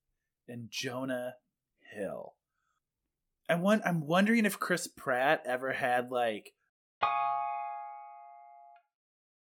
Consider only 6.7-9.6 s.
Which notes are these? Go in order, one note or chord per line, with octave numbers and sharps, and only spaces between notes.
F5 G#5 C#6 D#6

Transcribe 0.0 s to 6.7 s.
and Jonah Hill. I want I'm wondering if Chris Pratt ever had like